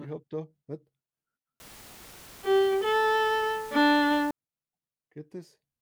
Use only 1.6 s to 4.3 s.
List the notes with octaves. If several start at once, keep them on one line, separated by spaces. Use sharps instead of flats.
G4
A4
D4